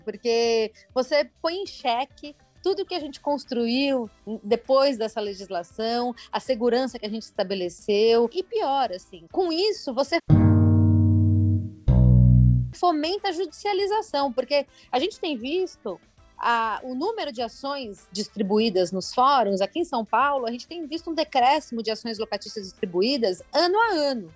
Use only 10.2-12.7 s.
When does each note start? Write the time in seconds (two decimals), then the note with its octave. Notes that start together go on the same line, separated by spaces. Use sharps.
10.30 G2 A#2 D#3
11.88 B1